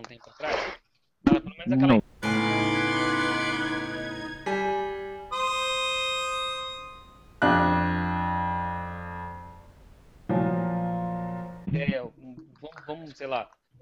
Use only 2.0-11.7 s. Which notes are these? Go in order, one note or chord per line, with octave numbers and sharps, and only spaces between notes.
A2 C#3 B3 D#4 G#5 C6 D6 G#6
G3 G#5
C5 D#6
F2 D4 F#6
A#2 F3 F#3